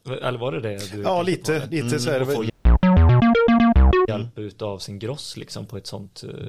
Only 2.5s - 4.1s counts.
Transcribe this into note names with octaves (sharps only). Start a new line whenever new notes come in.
A#1
F#3
E2
B2
A#3
A#4
A#3
A#3
C2
F#4